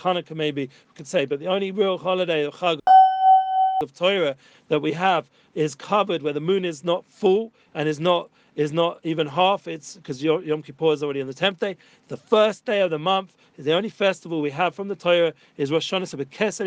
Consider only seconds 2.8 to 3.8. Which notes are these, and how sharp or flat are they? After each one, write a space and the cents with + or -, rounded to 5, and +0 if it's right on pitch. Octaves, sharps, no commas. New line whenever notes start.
F#5 +45